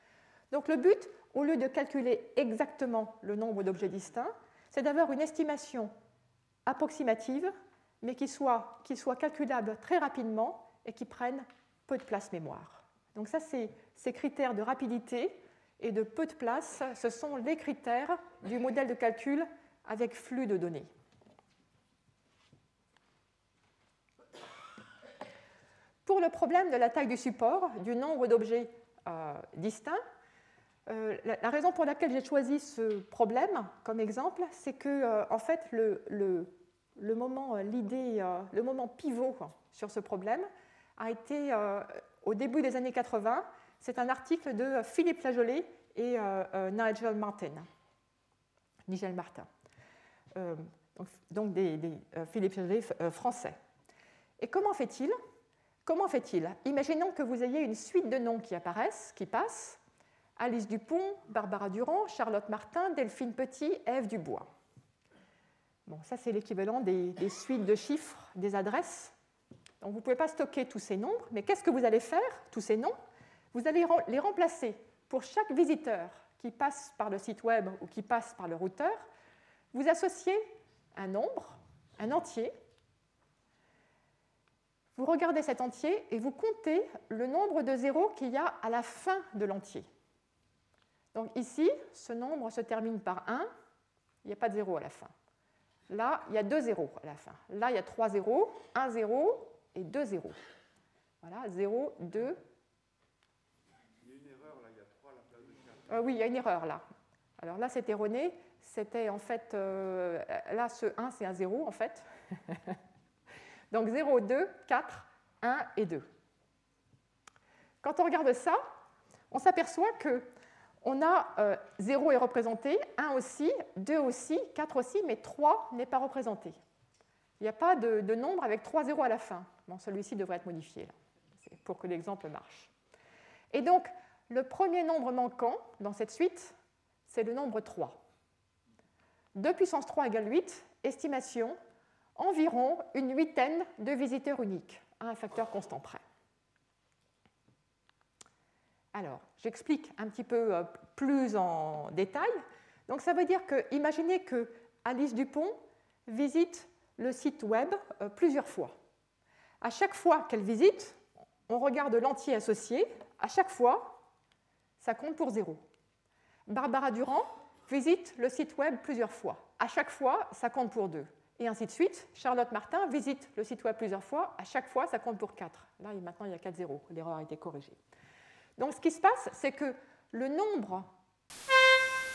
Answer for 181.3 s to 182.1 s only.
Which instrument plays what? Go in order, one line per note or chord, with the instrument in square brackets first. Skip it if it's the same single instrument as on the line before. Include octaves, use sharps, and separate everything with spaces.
[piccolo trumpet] C5